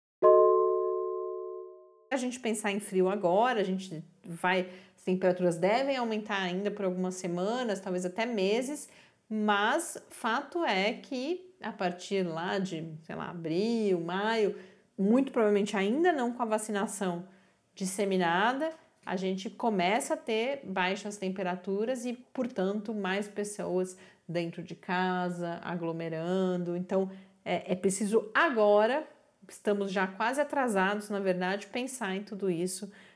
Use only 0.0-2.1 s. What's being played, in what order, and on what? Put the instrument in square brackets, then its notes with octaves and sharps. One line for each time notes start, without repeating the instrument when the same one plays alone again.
[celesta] F#4 A4 D#5 C6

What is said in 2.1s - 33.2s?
a gente pensar em frio agora, a gente vai, as temperaturas devem aumentar ainda por algumas semanas, talvez até meses, mas fato é que a partir lá de, sei lá, abril, maio, muito provavelmente ainda não com a vacinação disseminada, a gente começa a ter baixas temperaturas e, portanto, mais pessoas dentro de casa, aglomerando. Então, é, é preciso agora, estamos já quase atrasados, na verdade, pensar em tudo isso